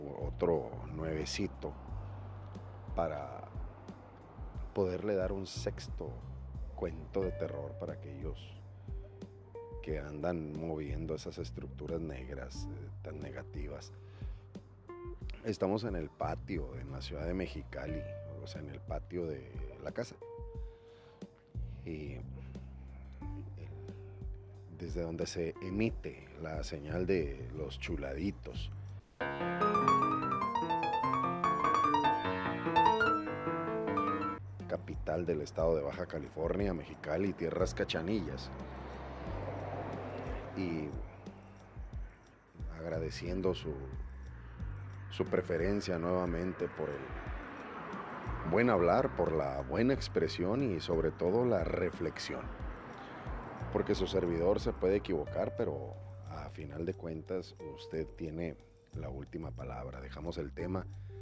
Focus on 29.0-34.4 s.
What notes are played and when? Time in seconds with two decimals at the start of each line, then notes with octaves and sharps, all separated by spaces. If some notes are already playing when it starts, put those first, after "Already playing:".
29.21 C#2
29.40 F3
29.60 G#3 D#6
29.74 D6
29.81 C3
29.88 C#6
30.01 G#2 D6
30.11 D#6
30.22 G3 E6
30.31 D6
30.41 A#3 C6
30.55 A#5
30.62 E3
30.70 A5
30.82 E1 G#5
30.93 A5
31.03 C3 C6
31.13 C#6
31.23 F3 D6
31.44 D2 C#6
31.59 C6
31.64 G#1 C#6
31.74 C#6
31.84 D3 D6
31.94 A#5
32.04 G#1 A5
32.24 F#2
32.45 A#1
32.66 E3
32.76 A5
32.85 A3 A#5
33.00 F6
33.06 G#2 E6
33.27 G1
33.47 E3
33.67 A3
33.87 G2
33.97 D6
34.07 D#2 D#6
34.21 E6